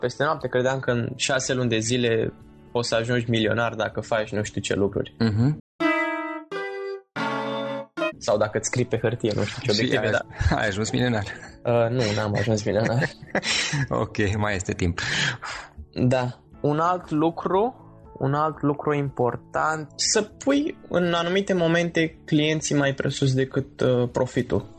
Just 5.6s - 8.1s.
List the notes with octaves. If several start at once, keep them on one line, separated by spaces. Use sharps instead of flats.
D#4 E4
G4 B4
C3 A3 C#4
E4 D#5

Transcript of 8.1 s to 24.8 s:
Sau dacă îți scrii pe hârtie, nu știu ce Și obiective, ai, da. ai ajuns milionar. Uh, nu, n-am ajuns milionar. ok, mai este timp. da. Un alt lucru, un alt lucru important, să pui în anumite momente clienții mai presus decât uh, profitul.